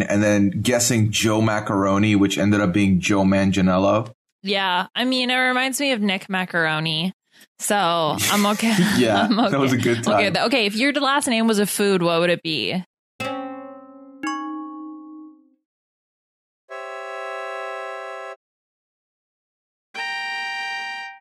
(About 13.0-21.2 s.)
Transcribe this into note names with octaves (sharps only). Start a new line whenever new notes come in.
C4 C#4
D#4 C#6
G4 C5 C#5 E5
G5 A#5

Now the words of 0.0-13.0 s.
and then guessing Joe Macaroni, which ended up being Joe Manganiello? yeah i mean it reminds me of nick macaroni so i'm okay Yeah, I'm okay. that was a good time. okay okay if your last name was a food what would it be